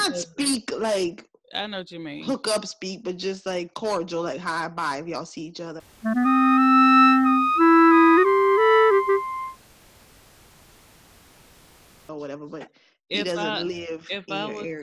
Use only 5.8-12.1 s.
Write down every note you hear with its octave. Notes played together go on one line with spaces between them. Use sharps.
A3
B3
C4 D#6
E6
D#6
E4 E6
D#6
F#4
G4 C6
A4 B5
G4 C6
G4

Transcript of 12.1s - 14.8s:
or whatever. But he If doesn't I- live if in I your was area.